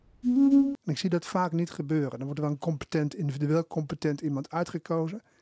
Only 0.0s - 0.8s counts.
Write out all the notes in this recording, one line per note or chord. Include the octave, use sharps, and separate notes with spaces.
B3
C#4
C#4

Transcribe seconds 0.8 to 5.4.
En ik zie dat vaak niet gebeuren. Dan wordt er wel een competent, individueel competent iemand uitgekozen